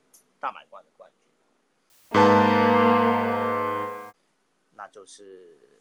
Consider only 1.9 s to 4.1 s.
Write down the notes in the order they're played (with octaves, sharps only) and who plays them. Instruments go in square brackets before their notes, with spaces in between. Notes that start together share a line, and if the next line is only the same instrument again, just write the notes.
[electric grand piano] G#2 B4 A5 [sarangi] A#3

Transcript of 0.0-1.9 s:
大满贯的冠军，